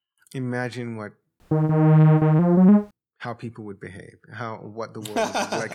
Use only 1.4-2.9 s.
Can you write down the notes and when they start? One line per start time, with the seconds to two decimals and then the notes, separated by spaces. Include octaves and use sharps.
1.51 D#3
1.69 D#3
2.22 D#3
2.39 F3
2.57 F#3
2.68 G#3